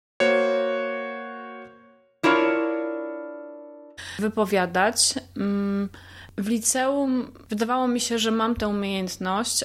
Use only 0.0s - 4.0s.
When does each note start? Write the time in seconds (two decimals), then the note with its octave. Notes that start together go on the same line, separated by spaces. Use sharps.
0.20 A#3 F#4 C5 C#5
2.23 D4 E4 F4 A#4 C#5